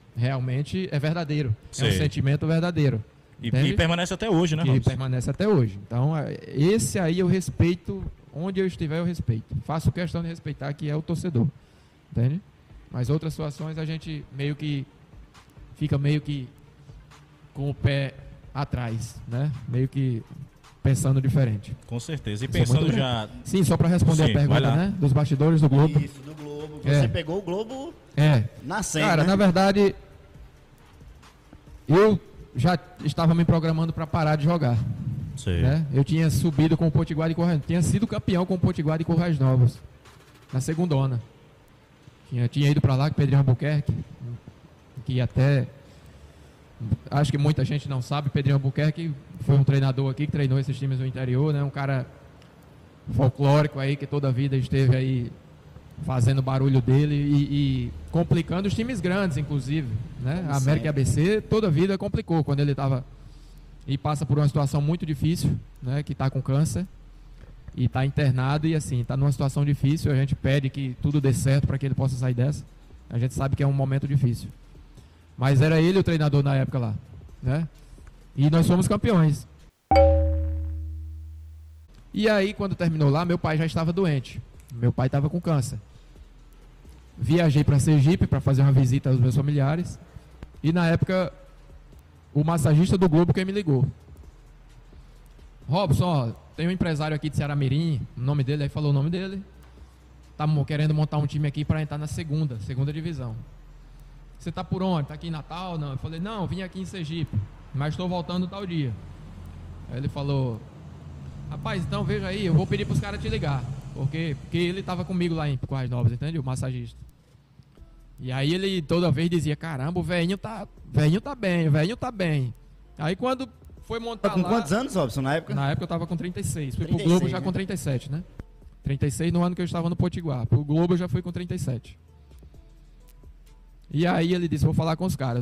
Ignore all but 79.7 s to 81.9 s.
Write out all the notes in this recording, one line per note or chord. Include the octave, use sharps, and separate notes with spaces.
D#2 C#5